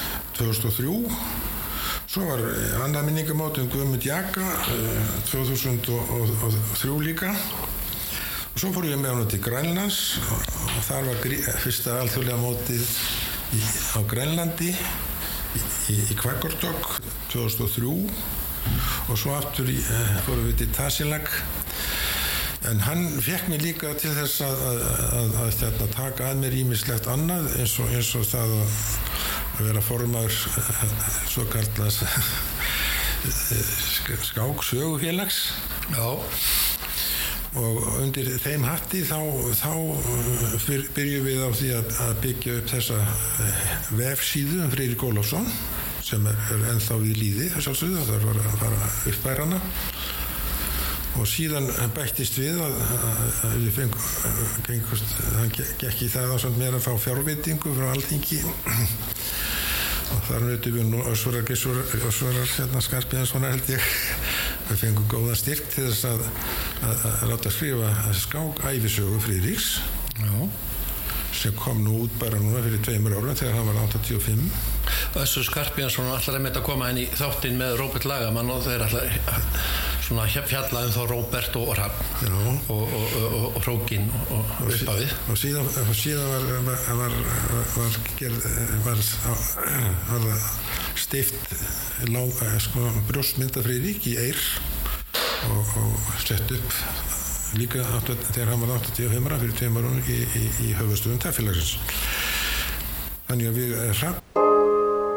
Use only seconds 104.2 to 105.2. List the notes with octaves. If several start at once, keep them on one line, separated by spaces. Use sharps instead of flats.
G#3 D4 G#4 C5